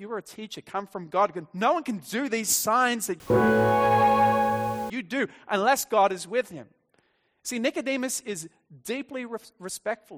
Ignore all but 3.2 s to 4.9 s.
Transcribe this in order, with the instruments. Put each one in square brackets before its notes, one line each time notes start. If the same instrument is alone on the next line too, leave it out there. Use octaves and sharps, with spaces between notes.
[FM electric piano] A2 [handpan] A3 F#4 B4 [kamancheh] C#5 G#5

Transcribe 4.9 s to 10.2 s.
you do unless God is with him. See, Nicodemus is deeply re- respectful